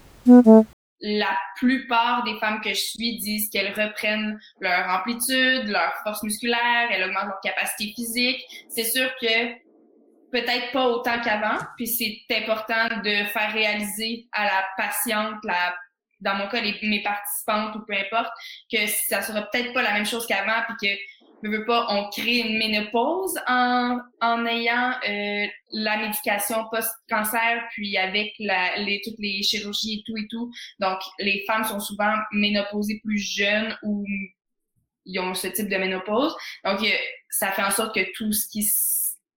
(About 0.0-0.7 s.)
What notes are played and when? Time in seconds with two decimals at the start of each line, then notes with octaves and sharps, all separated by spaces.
0.26 B3
0.45 A3